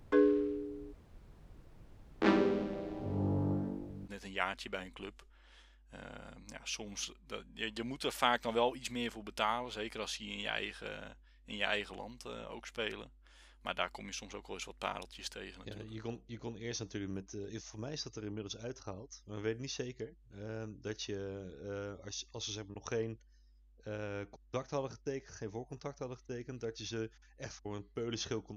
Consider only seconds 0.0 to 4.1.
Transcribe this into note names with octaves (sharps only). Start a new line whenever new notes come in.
D4 G#4 B4
E2 G#2 G3
G1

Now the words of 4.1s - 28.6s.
net een jaartje bij een club. Eh, ja, soms, dat, je, je moet er vaak dan wel iets meer voor betalen. Zeker als die in je eigen, in je eigen land eh, ook spelen. Maar daar kom je soms ook wel eens wat pareltjes tegen Ja, natuurlijk. je, kon, je kon eerst natuurlijk met. eh, voor mij is dat er inmiddels uitgehaald, maar ik weet het niet zeker. eh, dat je, eh, als, als ze zeg maar nog geen contract hadden getekend, geen voorcontract hadden getekend, dat je ze echt voor een peulenschil kon